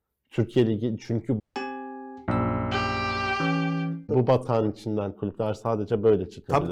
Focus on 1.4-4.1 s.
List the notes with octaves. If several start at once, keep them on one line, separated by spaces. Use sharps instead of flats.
C4 G4 G#5
A#1 F#2 E6
G4
E3 C#4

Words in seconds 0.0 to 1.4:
Türkiye Ligi çünkü